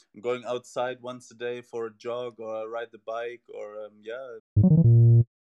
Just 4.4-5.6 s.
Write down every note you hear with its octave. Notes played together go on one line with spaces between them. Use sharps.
G#2
F#3
D#3
E3
A#2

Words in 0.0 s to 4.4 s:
going outside once a day for a jog or I ride the bike or um, yeah.